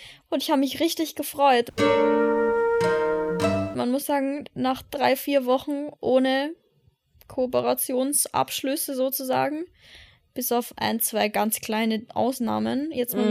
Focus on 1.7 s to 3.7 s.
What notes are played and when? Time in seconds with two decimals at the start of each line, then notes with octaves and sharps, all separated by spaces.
1.78 A3 D4 A#4 C#5
2.81 F3 D#4
3.40 G2 B4 E5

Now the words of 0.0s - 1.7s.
und ich habe mich richtig gefreut.